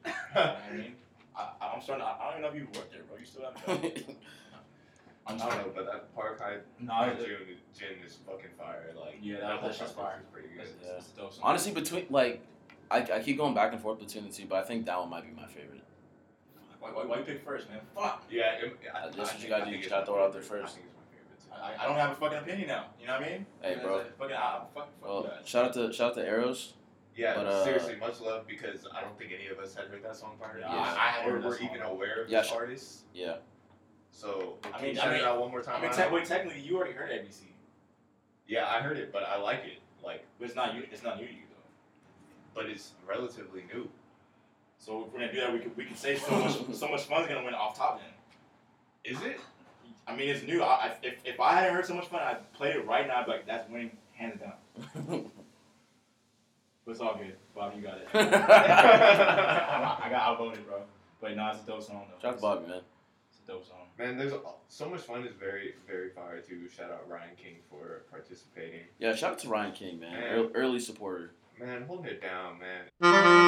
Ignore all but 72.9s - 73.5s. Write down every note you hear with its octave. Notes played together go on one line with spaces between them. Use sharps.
F3
G3
F3